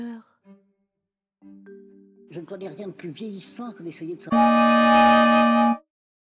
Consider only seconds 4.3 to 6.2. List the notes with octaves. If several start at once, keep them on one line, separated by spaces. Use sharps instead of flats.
A#3 D#4 D5 D#5 G#5